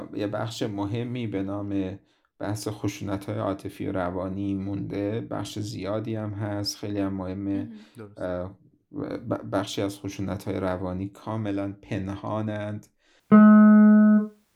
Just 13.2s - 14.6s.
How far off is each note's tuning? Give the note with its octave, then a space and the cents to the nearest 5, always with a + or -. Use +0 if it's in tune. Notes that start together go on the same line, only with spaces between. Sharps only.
G#3 +40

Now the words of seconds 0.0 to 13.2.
یه بخش مهمی به نام بحث خشونت های عاطفی و روانی مونده. بخش زیادی هم هست خیلی هم مهمه. بخشی از خشونت های روانی کاملا پنهانند.